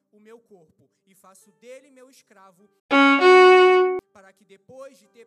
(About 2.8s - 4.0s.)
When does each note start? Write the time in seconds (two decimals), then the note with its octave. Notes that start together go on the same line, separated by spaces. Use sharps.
2.91 C#4
3.21 F#4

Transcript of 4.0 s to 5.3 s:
para que depois de ter